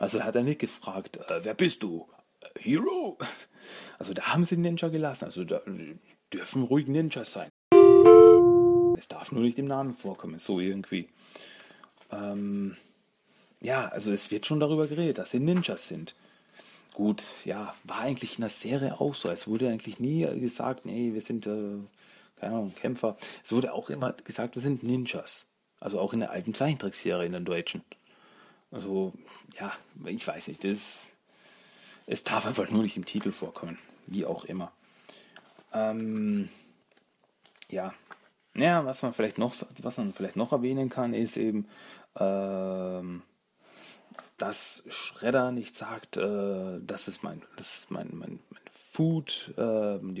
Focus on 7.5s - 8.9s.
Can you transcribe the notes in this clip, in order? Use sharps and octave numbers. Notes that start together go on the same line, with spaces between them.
F4 G4
F4 A4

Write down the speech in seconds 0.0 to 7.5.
Also hat er nicht gefragt, äh, wer bist du? Äh, Hero? Also da haben sie Ninja gelassen. Also da dürfen ruhig Ninjas sein.